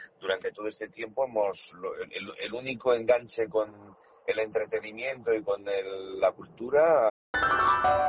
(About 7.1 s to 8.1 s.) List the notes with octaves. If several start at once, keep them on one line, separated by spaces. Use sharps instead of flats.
F#6 A6
E6 G6
D6 F#6
C#6 E6
B5 D6
D5 F#5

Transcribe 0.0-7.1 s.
durante todo este tiempo hemos, el, único enganche con el entretenimiento y con la cultura